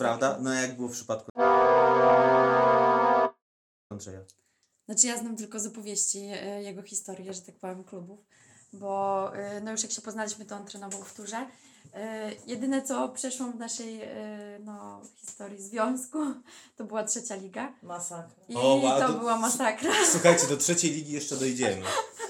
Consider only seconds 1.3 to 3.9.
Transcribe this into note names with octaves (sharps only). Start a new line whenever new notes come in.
C3 A#3 B3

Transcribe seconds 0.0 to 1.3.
Prawda? No jak było w przypadku